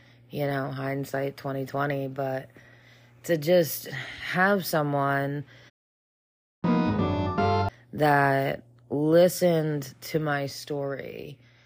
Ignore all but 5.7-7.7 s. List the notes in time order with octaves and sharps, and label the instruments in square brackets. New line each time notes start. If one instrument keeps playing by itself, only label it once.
[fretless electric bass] F3 A#3 [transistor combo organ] B3 D#4
[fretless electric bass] D1 G#1 G#2
[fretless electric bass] G#1 F#2 F#3 [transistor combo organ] D4
[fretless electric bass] G2 G3 [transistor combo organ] F4 A4 F5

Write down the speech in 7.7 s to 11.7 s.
that listened to my story